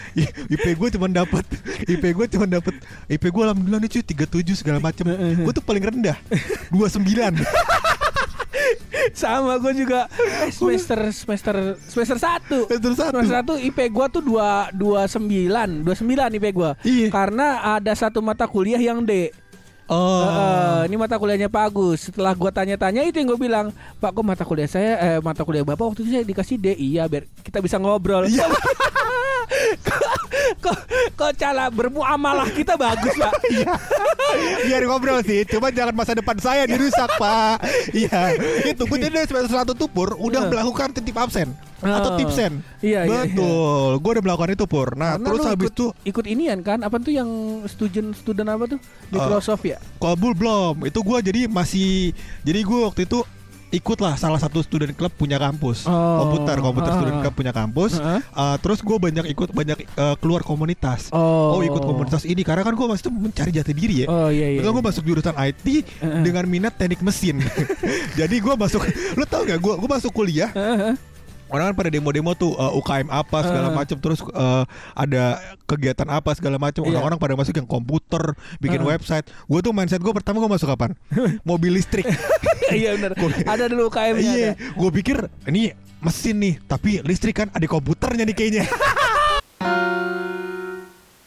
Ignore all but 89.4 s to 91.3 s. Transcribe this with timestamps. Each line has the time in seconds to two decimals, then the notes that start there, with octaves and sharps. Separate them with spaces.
89.61 F#3 F4